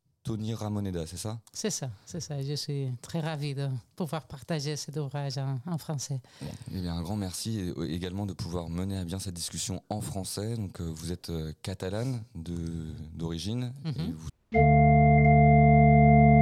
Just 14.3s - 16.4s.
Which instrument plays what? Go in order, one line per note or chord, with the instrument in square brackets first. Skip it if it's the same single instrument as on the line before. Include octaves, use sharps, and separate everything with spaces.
[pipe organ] D2 D3 A3 F5
F5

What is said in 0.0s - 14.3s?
Tony Ramoneda, c'est ça? C'est ça, c'est ça. Je suis très ravi de pouvoir partager cet ouvrage en, français. Eh bien, un grand merci et également de pouvoir mener à bien cette discussion en français. Donc, euh, vous êtes euh, catalane d'origine et mhm.